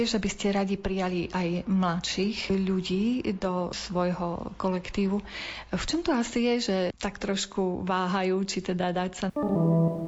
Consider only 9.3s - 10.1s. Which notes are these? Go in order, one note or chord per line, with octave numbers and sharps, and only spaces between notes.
D4
G#3
G3
E3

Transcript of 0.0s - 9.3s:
že by ste radi prijali aj mladších ľudí do svojho kolektívu. V čom to asi je, že tak trošku váhajú, či teda dať sa